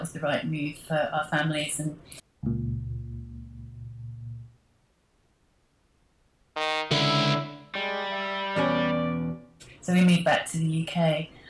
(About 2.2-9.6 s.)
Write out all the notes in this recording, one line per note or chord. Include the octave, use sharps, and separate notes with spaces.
C#2 A#2
D#3
C#2 D3 E4
G3 G#3
E5
E2 B2 C#4 D5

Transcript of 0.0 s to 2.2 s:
was the right move for our families, and